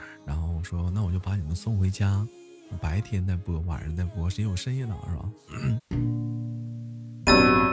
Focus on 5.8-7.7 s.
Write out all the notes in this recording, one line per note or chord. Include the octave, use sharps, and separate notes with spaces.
A#2 D3
A1 G2 B2 F#3 C4 E6 A6 D#7